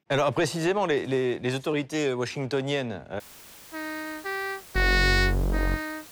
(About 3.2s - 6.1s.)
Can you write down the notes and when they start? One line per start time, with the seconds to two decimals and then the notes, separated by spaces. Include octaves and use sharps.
3.73 D#4
4.25 G4
4.75 F#1 F#4
5.52 D#4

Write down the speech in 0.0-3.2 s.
Alors précisément, les, autorités washingtoniennes